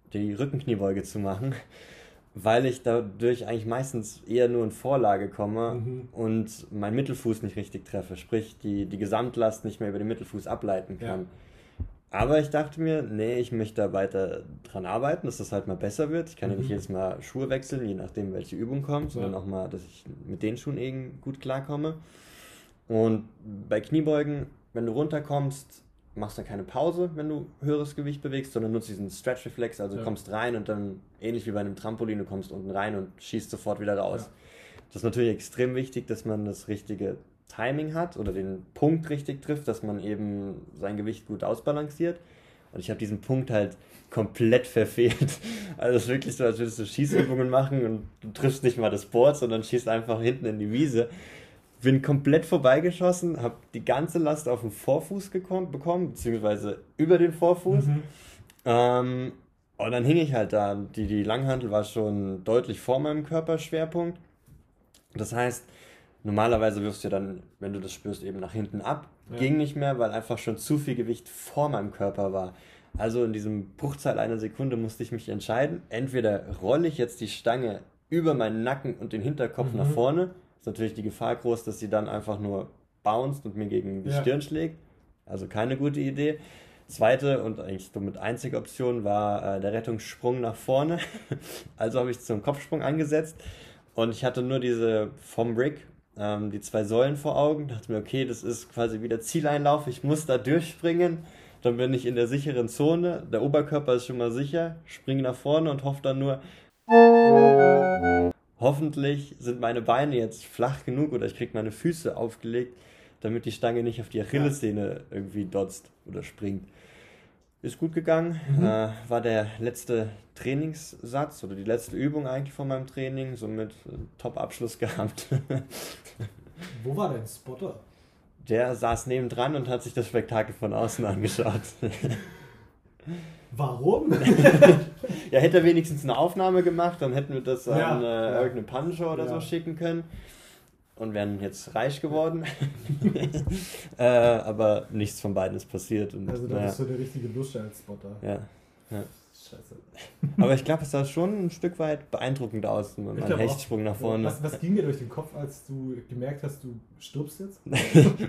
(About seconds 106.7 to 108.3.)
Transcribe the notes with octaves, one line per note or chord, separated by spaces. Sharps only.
A#3 A5
A5
C#3
G#5
F#3 F#5
G5
F#5
F2
F#5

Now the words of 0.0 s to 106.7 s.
die Rückenkniebeuge zu machen weil ich dadurch eigentlich meistens eher nur in Vorlage komme mhm. und meinen Mittelfuß nicht richtig treffe, sprich die, die Gesamtlast nicht mehr über den Mittelfuß ableiten kann. Ja. Aber ich dachte mir, nee, ich möchte da weiter dran arbeiten, dass das halt mal besser wird. Ich kann mhm. ja nicht jedes Mal Schuhe wechseln, je nachdem, welche Übung kommt, sondern ja. auch mal, dass ich mit den Schuhen eben gut klarkomme. Und bei Kniebeugen, wenn du runterkommst, machst dann keine Pause, wenn du höheres Gewicht bewegst, sondern nutzt diesen Stretch-Reflex, also ja. kommst rein und dann ähnlich wie bei einem Trampolin, du kommst unten rein und schießt sofort wieder raus. Ja. Das ist natürlich extrem wichtig, dass man das richtige Timing hat oder den Punkt richtig trifft, dass man eben sein Gewicht gut ausbalanciert. Und ich habe diesen Punkt halt komplett verfehlt. Also es ist wirklich so, als würdest du Schießübungen machen und du triffst nicht mal das Board, sondern schießt einfach hinten in die Wiese bin komplett vorbeigeschossen, habe die ganze Last auf den Vorfuß gekommen, bekommen, beziehungsweise über den Vorfuß. Mhm. Ähm, und dann hing ich halt da. Die, die Langhantel war schon deutlich vor meinem Körperschwerpunkt. Das heißt, normalerweise wirfst du dann, wenn du das spürst, eben nach hinten ab. Ja. Ging nicht mehr, weil einfach schon zu viel Gewicht vor meinem Körper war. Also in diesem Bruchteil einer Sekunde musste ich mich entscheiden. Entweder rolle ich jetzt die Stange über meinen Nacken und den Hinterkopf mhm. nach vorne ist natürlich die Gefahr groß, dass sie dann einfach nur bounced und mir gegen die ja. Stirn schlägt. Also keine gute Idee. Zweite und eigentlich somit einzige Option war äh, der Rettungssprung nach vorne. also habe ich zum Kopfsprung angesetzt und ich hatte nur diese vom Brick, ähm, die zwei Säulen vor Augen. Dachte mir, okay, das ist quasi wieder Zieleinlauf, ich muss da durchspringen. Dann bin ich in der sicheren Zone, der Oberkörper ist schon mal sicher, springe nach vorne und hoffe dann nur,